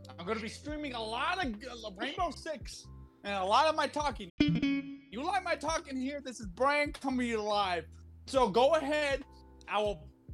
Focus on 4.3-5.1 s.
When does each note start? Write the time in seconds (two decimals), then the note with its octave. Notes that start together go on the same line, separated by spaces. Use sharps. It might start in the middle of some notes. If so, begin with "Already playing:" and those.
4.40 D4
4.48 E3
4.55 A#3
4.62 C#4